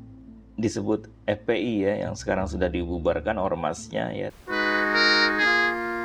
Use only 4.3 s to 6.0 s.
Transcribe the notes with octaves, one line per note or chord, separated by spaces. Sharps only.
G#3 D#4 F#4 B4
A#4
A#3 F4 G#4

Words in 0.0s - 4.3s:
disebut FPI ya yang sekarang sudah dibubarkan ormasnya ya.